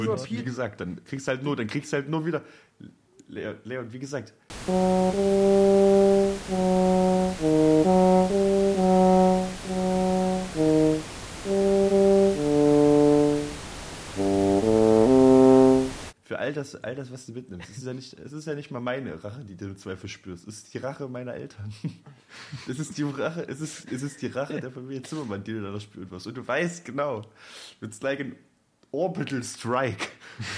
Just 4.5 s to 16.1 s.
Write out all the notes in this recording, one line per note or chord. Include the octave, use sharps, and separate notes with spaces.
F#3
G3
F#3
D#3
F#3
G3
F#3
F#3
D#3
G3
G3
D3
G2
A2
C3